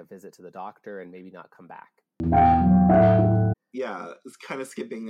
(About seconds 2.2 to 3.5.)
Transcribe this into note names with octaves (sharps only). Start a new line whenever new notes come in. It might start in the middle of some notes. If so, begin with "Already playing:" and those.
Already playing: E2
B2 F5 G5
F#3
A2 E5 F#5
A2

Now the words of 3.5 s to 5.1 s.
yeah, it's kind of skipping